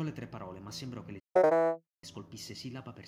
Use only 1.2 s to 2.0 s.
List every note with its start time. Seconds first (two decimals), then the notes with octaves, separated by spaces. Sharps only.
1.35 F#3
1.43 D#3
1.51 E3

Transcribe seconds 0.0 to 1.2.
le tre parole, ma sembrò che le